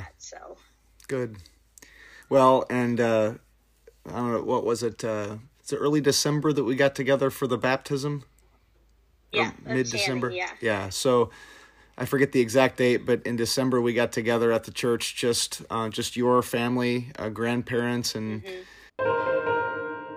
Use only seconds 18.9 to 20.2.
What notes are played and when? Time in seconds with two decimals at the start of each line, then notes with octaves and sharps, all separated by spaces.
18.99 C5
19.05 A#4
19.26 C5
19.46 A#4